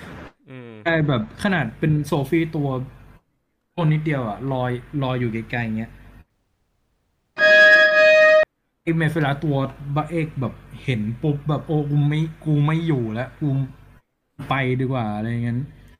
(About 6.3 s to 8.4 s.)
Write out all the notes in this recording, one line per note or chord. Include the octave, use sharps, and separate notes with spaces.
D#5 G#6
D#5